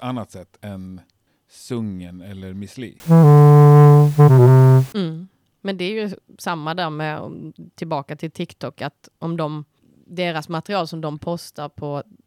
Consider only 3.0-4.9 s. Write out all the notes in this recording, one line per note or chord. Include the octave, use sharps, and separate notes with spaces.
E3
D3
D3
C3
B2
C3